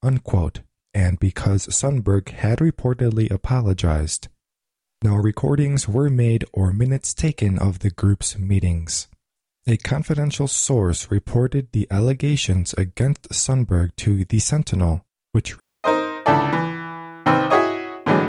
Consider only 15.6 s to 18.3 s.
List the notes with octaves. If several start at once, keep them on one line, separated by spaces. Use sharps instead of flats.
D#4 A#4 C5 D#5
C#2 D3 E4 A4 D5
E3
C2 D#3 C4 B4 E6
E4 F#4 G#4 C#5 D#5
A2 D3 E3 F#3 G#3